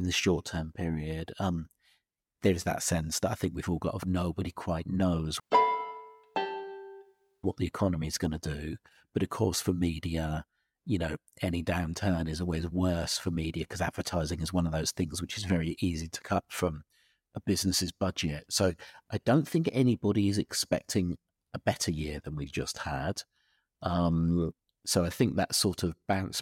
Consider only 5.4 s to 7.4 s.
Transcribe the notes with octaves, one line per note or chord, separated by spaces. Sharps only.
A4 F5 B5
G4 A5